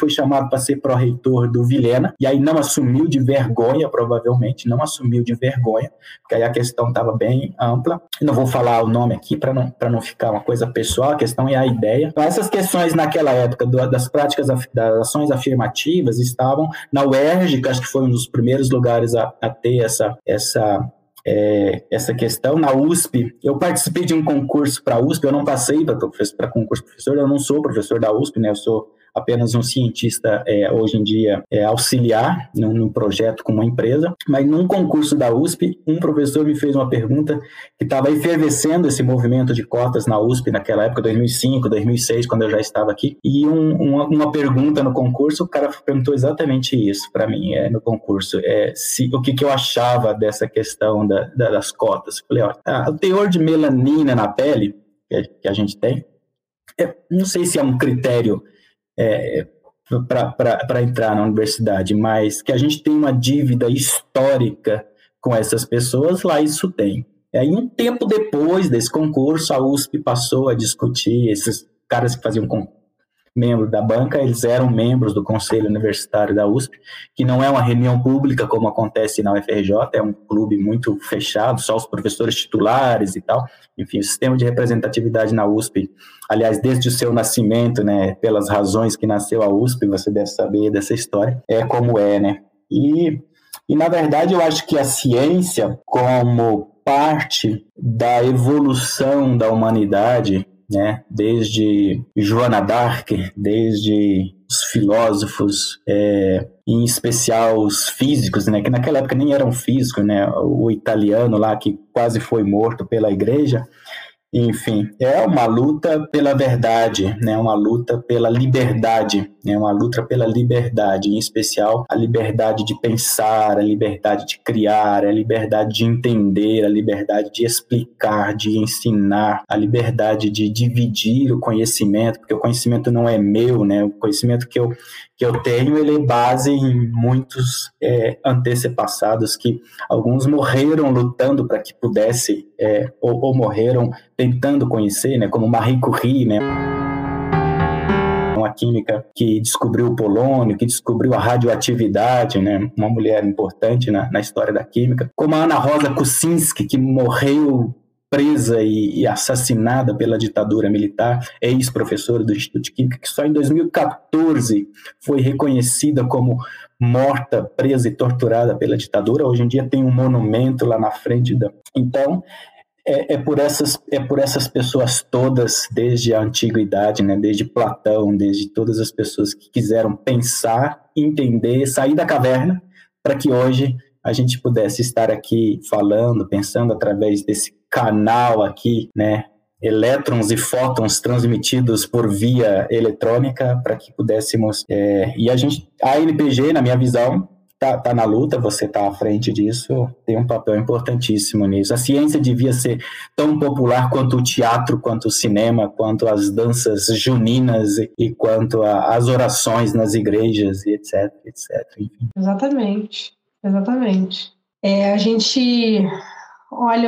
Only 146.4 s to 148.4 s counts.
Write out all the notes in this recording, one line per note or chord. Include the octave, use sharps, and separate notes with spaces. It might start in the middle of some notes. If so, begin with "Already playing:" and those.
Already playing: C#3 G#4
E1
C#3
E1
D#2 G4
D#2
G3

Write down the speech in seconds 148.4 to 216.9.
uma química que descobriu o polônio, que descobriu a radioatividade, né, uma mulher importante na, na história da química, como a Ana Rosa Kuczynski, que morreu presa e, e assassinada pela ditadura militar, ex-professora do Instituto de Química, que só em 2014 foi reconhecida como morta, presa e torturada pela ditadura. Hoje em dia tem um monumento lá na frente da. Então, é, é, por essas, é por essas pessoas todas, desde a antiguidade, né, desde Platão, desde todas as pessoas que quiseram pensar, entender, sair da caverna, para que hoje a gente pudesse estar aqui falando, pensando através desse canal aqui, né, elétrons e fótons transmitidos por via eletrônica para que pudéssemos é, e a gente a NPG na minha visão tá, tá na luta, você tá à frente disso, tem um papel importantíssimo nisso. A ciência devia ser tão popular quanto o teatro, quanto o cinema, quanto as danças juninas e, quanto a, as orações nas igrejas e etc, etc. Exatamente, exatamente. É, a gente olha